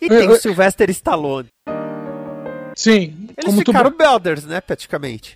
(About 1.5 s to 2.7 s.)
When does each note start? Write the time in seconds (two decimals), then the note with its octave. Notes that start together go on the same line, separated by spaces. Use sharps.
1.67 D#3 G3 A#3 D4 D#5
2.06 C#5
2.26 C#5
2.46 C5